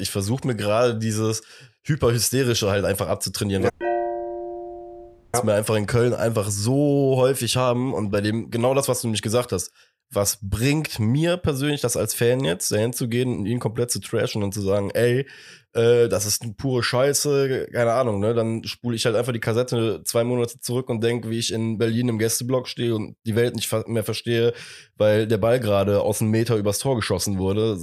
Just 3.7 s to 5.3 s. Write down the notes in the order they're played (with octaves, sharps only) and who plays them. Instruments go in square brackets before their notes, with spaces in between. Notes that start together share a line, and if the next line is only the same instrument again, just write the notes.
[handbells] F4 D5 F5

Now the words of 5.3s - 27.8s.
was wir einfach in Köln einfach so häufig haben und bei dem genau das, was du nämlich gesagt hast was bringt mir persönlich das als Fan jetzt, dahin zu gehen und ihn komplett zu trashen und zu sagen, ey, äh, das ist eine pure Scheiße, keine Ahnung, ne? Dann spule ich halt einfach die Kassette zwei Monate zurück und denke, wie ich in Berlin im Gästeblock stehe und die Welt nicht mehr verstehe, weil der Ball gerade aus einem Meter übers Tor geschossen wurde.